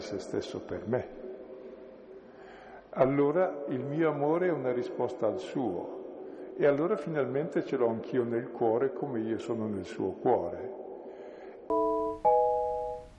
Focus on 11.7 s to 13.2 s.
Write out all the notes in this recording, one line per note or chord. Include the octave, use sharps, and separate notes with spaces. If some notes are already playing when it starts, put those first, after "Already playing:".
Already playing: D#4 A4 E5 B5
B4 D#5 G#5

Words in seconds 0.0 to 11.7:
se stesso per me. Allora il mio amore è una risposta al suo e allora finalmente ce l'ho anch'io nel cuore come io sono nel suo cuore.